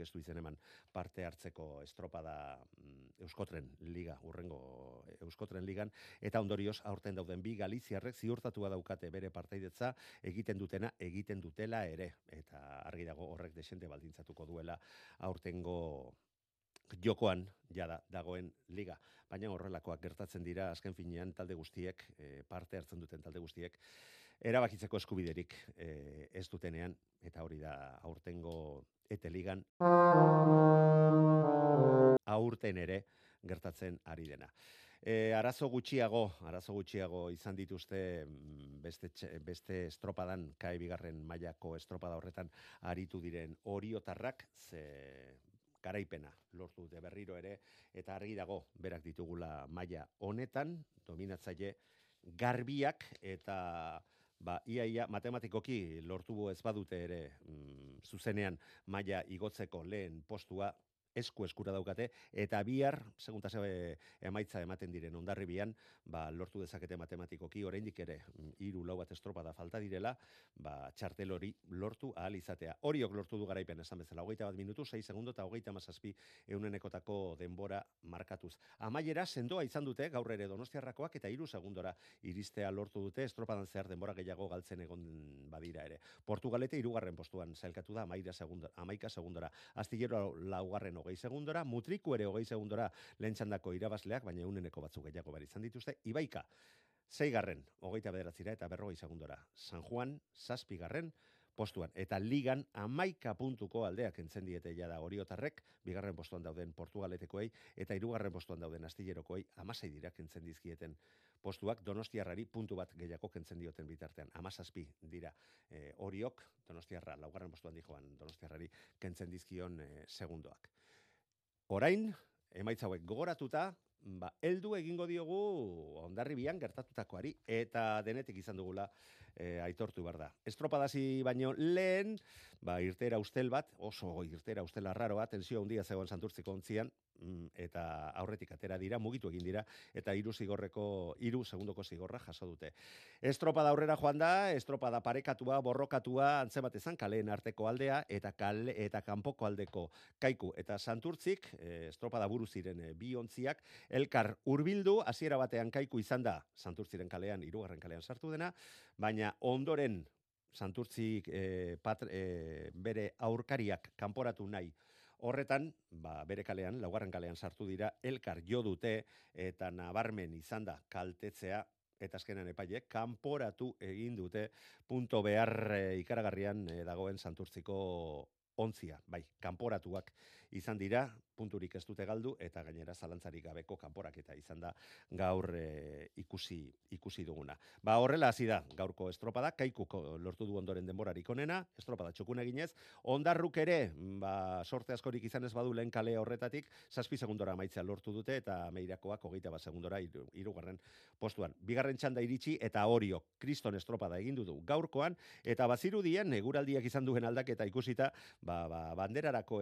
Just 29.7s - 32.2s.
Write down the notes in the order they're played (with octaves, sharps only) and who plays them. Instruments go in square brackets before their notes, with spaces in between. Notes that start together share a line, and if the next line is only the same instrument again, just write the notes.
[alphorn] F3
D#3
D#3
D#3
D3
C3